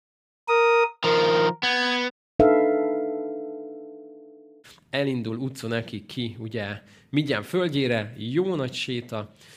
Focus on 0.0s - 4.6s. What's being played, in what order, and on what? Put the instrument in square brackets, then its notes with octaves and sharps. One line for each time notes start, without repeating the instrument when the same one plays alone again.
[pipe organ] A#4 D#6
[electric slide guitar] D#3 F3 [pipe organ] A#4
[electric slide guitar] B3 [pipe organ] G#6
[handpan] D4 D#4 A4 B4 E5 F5